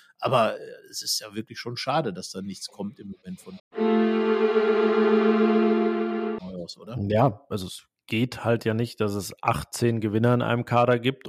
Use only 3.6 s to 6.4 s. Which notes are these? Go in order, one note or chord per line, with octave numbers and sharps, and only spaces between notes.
A3 F4 G4 G#4